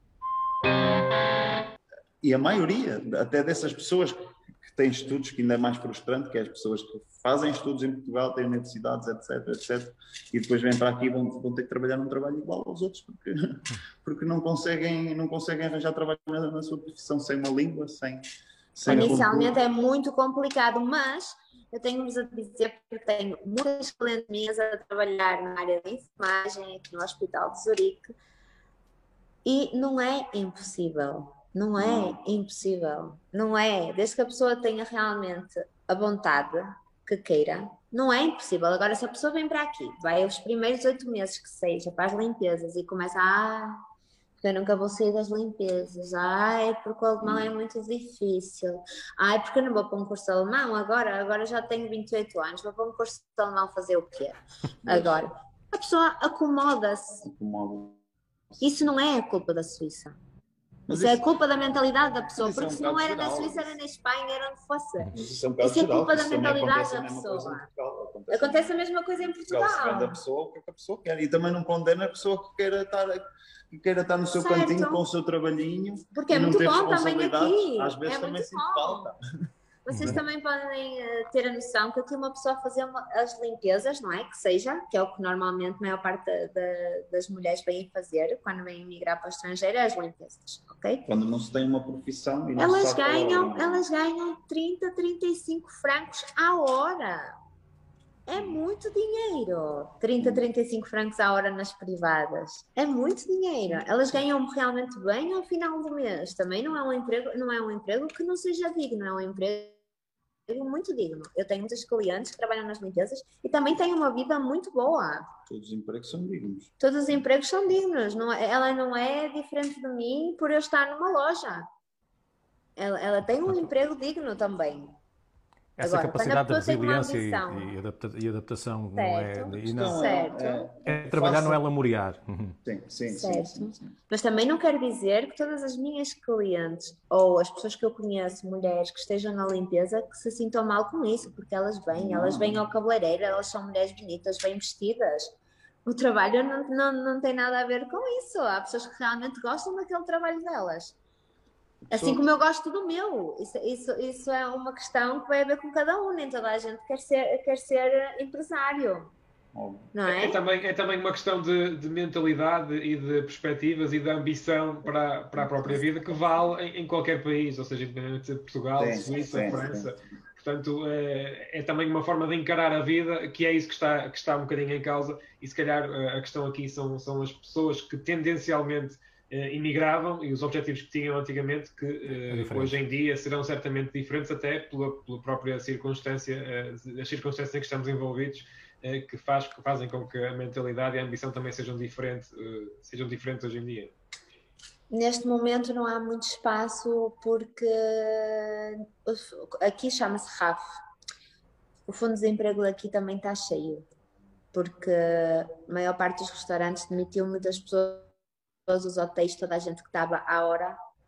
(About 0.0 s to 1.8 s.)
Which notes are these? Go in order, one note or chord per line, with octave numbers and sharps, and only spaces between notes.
C6
F#2 C3 C5 D#5 D#7
G#3 A3 E5